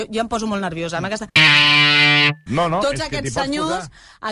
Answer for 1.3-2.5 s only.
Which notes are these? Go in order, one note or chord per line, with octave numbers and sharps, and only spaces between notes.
D#3
D3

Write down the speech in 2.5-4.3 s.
No, no, tots aquests senyors posar.